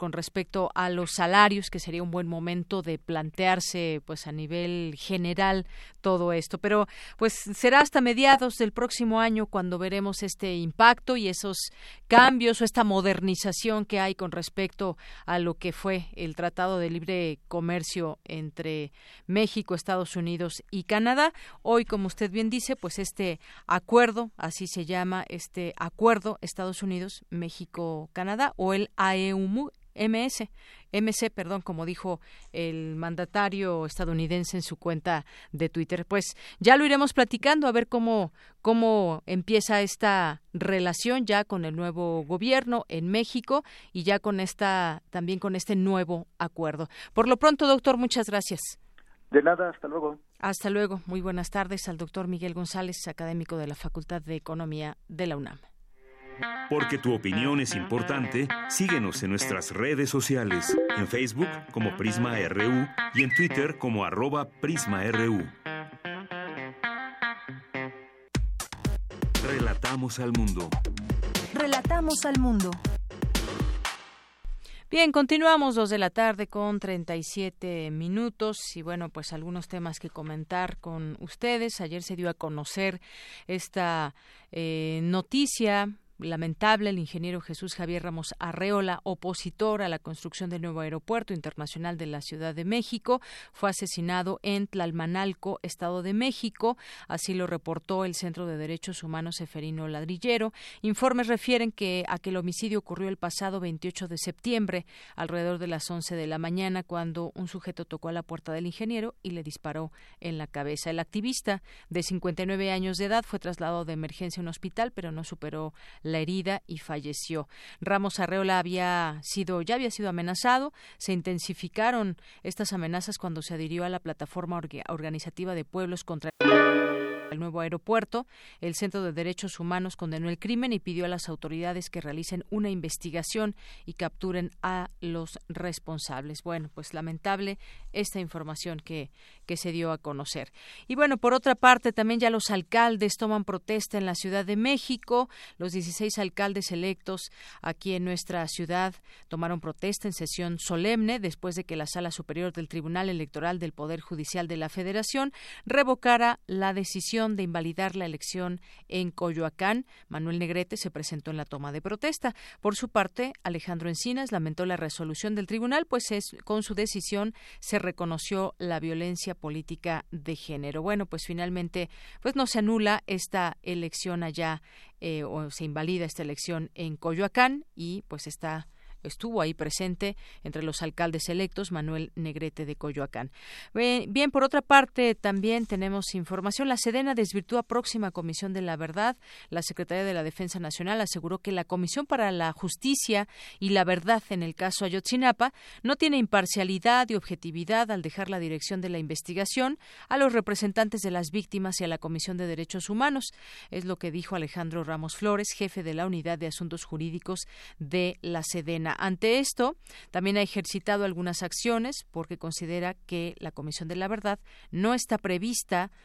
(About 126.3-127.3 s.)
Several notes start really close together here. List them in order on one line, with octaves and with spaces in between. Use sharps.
B4 D4 G#4 D#5 D5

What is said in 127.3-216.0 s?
el nuevo aeropuerto. El Centro de Derechos Humanos condenó el crimen y pidió a las autoridades que realicen una investigación y capturen a los responsables. Bueno, pues lamentable esta información que, que se dio a conocer. Y bueno, por otra parte, también ya los alcaldes toman protesta en la Ciudad de México. Los 16 alcaldes electos aquí en nuestra ciudad tomaron protesta en sesión solemne después de que la Sala Superior del Tribunal Electoral del Poder Judicial de la Federación revocara la decisión de invalidar la elección en Coyoacán. Manuel Negrete se presentó en la toma de protesta. Por su parte, Alejandro Encinas lamentó la resolución del tribunal, pues es, con su decisión se reconoció la violencia política de género. Bueno, pues finalmente pues no se anula esta elección allá eh, o se invalida esta elección en Coyoacán y pues está estuvo ahí presente entre los alcaldes electos Manuel Negrete de Coyoacán. Bien, por otra parte, también tenemos información. La Sedena desvirtúa próxima Comisión de la Verdad. La Secretaría de la Defensa Nacional aseguró que la Comisión para la Justicia y la Verdad en el caso Ayotzinapa no tiene imparcialidad y objetividad al dejar la dirección de la investigación a los representantes de las víctimas y a la Comisión de Derechos Humanos. Es lo que dijo Alejandro Ramos Flores, jefe de la Unidad de Asuntos Jurídicos de la Sedena. Ante esto, también ha ejercitado algunas acciones porque considera que la Comisión de la Verdad no está prevista